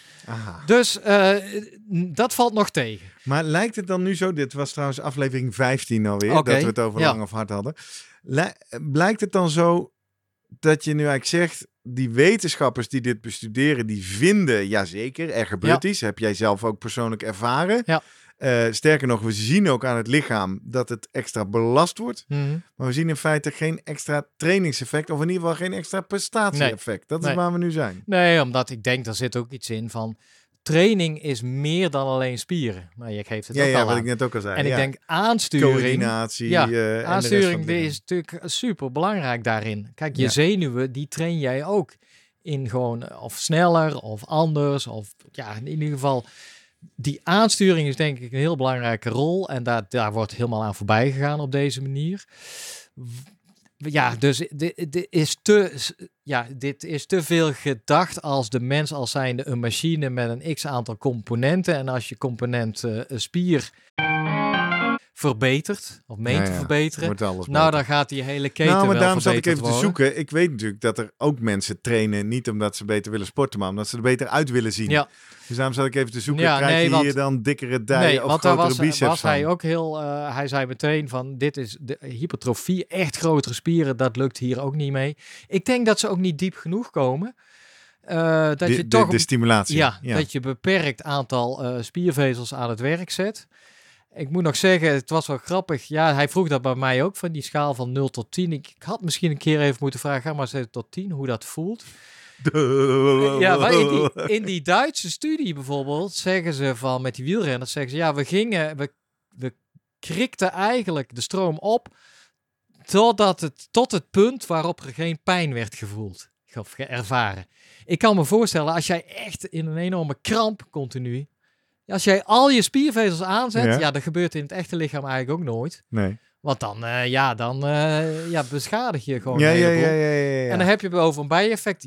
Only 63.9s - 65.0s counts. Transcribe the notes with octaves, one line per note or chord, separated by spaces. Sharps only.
D#3 G5
G#3 C#4
F3 G5
F5
A#3 C#4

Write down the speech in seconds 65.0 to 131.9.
verbetert, of meent Ja, te verbeteren, nou, beter. dan gaat die hele keten nou, maar wel daarom zat ik verbeterd even te zoeken. Ik weet natuurlijk dat er ook mensen trainen, niet omdat ze beter willen sporten, maar omdat ze er beter uit willen zien. Ja, Dus daarom zat ik even te zoeken. Ja, Krijg nee, je want- hier dan dikkere dijen nee, of want grotere was, biceps was van? hij ook heel, eh, hij zei meteen van dit is de hypertrofie, echt grotere spieren, dat lukt hier ook niet mee. Ik denk dat ze ook niet diep genoeg komen. Eh, dat de, je toch de, stimulatie. Ja, dat je beperkt aantal eh, spiervezels aan het werk zet. Ik moet nog zeggen, het was wel grappig. Ja, hij vroeg dat bij mij ook van die schaal van 0 tot 10. Ik, ik had misschien een keer even moeten vragen, ga maar eens even tot 10, hoe dat voelt. Ja, maar in die, in die Duitse studie bijvoorbeeld zeggen ze van met die wielrenners, zeggen ze ja, we gingen, we, we krikten eigenlijk de stroom op totdat het, tot het punt waarop er geen pijn werd gevoeld of ervaren. Ik kan me voorstellen, als jij echt in een enorme kramp continu, als jij al je spiervezels aanzet, Ja. ja, dat gebeurt in het echte lichaam eigenlijk ook nooit. Nee. Want dan, eh, ja, dan eh, ja, beschadig je gewoon Ja, ja, ja, ja. En dan heb je over een bijeffect.